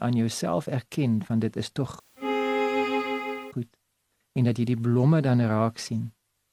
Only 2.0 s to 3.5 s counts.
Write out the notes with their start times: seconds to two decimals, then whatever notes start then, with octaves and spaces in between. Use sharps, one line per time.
2.20 C4 G#4